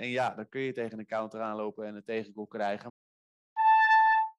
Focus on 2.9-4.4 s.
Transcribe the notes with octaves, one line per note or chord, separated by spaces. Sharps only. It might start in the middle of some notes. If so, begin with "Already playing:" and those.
A5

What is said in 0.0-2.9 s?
En ja, dan kun je tegen een counter aanlopen en een tegengoal krijgen.